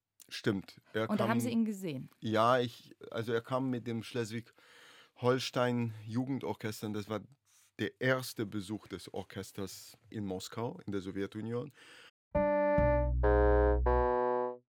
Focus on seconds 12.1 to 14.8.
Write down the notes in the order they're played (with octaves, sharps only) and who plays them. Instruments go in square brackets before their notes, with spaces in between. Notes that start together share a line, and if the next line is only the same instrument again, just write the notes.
[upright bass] G3 [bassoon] D4
[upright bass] B1
[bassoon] G#2
B2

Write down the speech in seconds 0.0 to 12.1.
Stimmt. Er Und da haben Sie ihn gesehen? Ja, ich, also er kam mit dem Schleswig-Holstein Jugendorchester. Das war der erste Besuch des Orchesters in Moskau, in der Sowjetunion.